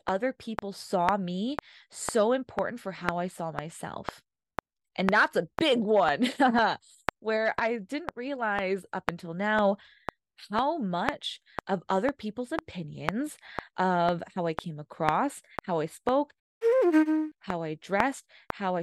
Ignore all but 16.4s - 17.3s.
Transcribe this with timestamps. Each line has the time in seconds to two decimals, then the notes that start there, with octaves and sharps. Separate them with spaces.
16.62 A#4
16.72 C5
16.83 F4
16.92 D#4
17.06 D#4